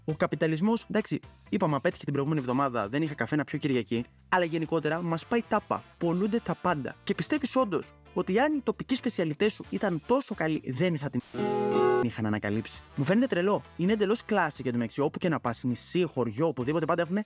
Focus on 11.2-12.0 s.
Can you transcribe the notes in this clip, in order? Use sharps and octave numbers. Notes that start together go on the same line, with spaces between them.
B2 G#3
F#4 G#4 C#5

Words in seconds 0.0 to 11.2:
Ο καπιταλισμός, εντάξει, είπαμε απέτυχε την προηγούμενη εβδομάδα, δεν είχα καφέ να πιω Κυριακή, αλλά γενικότερα μας πάει τάπα. Πουλιούνται τα πάντα. Και πιστεύεις όντως ότι αν η τοπική σπεσιαλιτέ σου ήταν τόσο καλή, δεν θα την